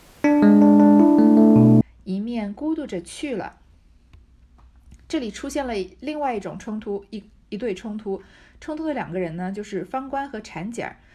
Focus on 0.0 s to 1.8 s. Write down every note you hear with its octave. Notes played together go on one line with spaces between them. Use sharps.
D4
G#3
D4
D4
E4
A3
A3
B2